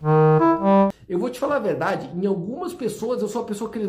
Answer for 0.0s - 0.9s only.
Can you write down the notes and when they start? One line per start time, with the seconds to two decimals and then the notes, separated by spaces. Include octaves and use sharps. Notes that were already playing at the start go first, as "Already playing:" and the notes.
0.03 D#3
0.40 E4
0.60 G3